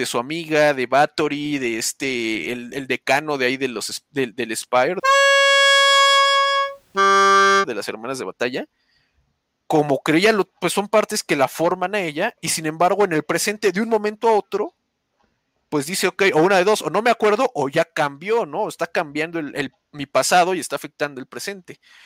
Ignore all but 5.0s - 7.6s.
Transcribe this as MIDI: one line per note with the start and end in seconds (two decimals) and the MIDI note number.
5.05 6.67 73
6.97 7.60 55